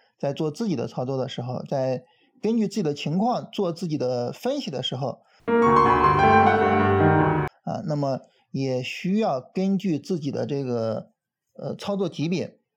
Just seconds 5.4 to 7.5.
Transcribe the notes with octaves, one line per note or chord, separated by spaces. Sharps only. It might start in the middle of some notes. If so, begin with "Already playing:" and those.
A#3
D2 C#6
C6
D2 B5
G2 C6
A3 G5
G5
A3 F#5
G2
G2
D#3
D2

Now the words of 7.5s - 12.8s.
啊，那么也需要根据自己的这个呃操作级别。